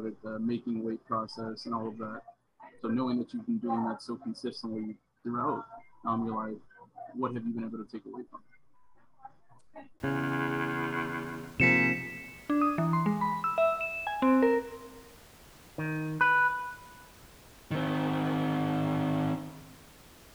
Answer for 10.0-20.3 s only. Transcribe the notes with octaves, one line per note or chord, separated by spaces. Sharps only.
E2 C#3
G#2 C3 F3 A#3 B6 C#7 E7
D4
D#6
E3
C6
G#3
B5
E6
E5
E7
G#5
C4
A#4
D#3
B4
D#3 C4